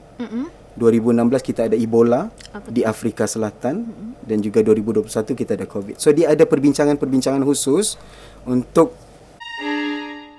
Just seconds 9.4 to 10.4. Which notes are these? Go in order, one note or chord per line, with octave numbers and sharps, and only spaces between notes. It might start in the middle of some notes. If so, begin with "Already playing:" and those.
Already playing: A#5
D4 G#4